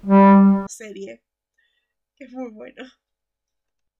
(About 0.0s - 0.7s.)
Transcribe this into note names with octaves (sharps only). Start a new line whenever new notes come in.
G3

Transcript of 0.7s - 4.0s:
serie. Que es muy bueno.